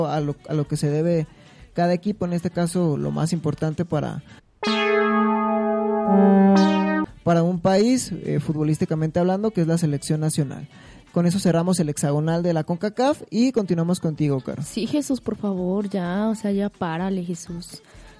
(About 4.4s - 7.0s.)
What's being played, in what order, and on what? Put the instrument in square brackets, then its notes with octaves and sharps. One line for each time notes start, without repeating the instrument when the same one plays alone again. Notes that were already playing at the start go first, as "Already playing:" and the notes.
[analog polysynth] A3 G#4
[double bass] G3
[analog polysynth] D#4